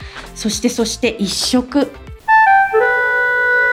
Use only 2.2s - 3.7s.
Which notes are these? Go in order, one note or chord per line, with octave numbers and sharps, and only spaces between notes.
A5
G5
A4
B4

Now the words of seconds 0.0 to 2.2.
そしてそして一食。